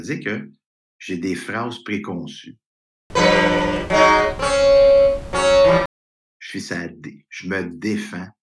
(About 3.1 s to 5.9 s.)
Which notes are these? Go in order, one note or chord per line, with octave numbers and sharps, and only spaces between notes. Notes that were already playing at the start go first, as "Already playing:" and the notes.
G2 F3 B4
F#3 G#3 D#4
C4 C#4
F#3 C#4
E3 F3 G3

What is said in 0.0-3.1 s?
dire que j'ai des phrases préconçues.